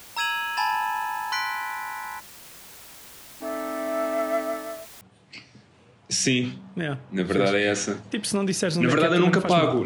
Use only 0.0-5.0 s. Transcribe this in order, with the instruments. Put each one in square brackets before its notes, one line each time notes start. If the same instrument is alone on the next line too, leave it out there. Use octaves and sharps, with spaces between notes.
[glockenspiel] A#5 E6 G#6 D#7 F#7
G#5 A5 B5 A6 E7
C6 F#6 B6 D7
[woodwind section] A3 C4 D#4 A4 D5 E5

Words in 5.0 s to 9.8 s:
Sim, Yeah. na verdade é essa. Tipo, se não disseres Na é verdade, é, eu nunca pago.